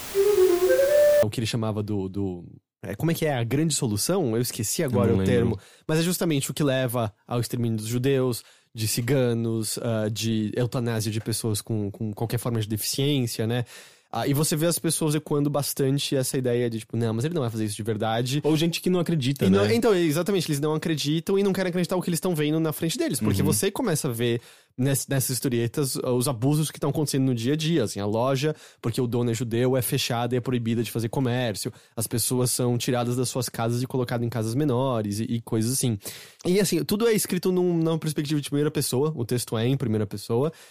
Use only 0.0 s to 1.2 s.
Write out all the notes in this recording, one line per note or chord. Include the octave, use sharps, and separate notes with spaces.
G4
G#4
F#4
F4
F#4
C5
C#5
D5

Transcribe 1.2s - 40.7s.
O que ele chamava do. do é, como é que é? A grande solução? Eu esqueci agora o não termo. lembro. Mas é justamente o que leva ao extermínio dos judeus, de ciganos, ah, de eutanásia de pessoas com, com qualquer forma de deficiência, né? Ah, e você vê as pessoas ecoando bastante essa ideia de, tipo, não, mas ele não vai fazer isso de verdade. Ou gente que não acredita, E né? não- então, exatamente, eles não acreditam e não querem acreditar o que eles estão vendo na frente deles. Uhum. Porque você começa a ver nessas historietas os abusos que estão acontecendo no dia a dia. Assim, a loja, porque o dono é judeu, é fechada e é proibida de fazer comércio. As pessoas são tiradas das suas casas e colocadas em casas menores e, e coisas assim. E assim, tudo é escrito num- numa perspectiva de primeira pessoa. O texto é em primeira pessoa.